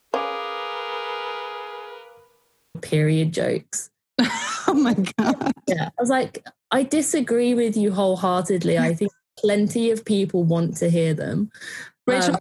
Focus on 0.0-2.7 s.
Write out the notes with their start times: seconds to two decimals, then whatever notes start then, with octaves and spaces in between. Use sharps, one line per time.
0.14 C#4 G#4 A#4 B4 F5 D6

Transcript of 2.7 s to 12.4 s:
period jokes. oh my God. Yeah. I was like, I disagree with you wholeheartedly. I think plenty of people want to hear them. Rachel, um,